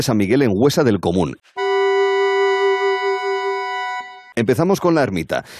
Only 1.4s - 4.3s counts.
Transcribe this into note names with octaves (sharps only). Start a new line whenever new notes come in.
G4 F#5 B5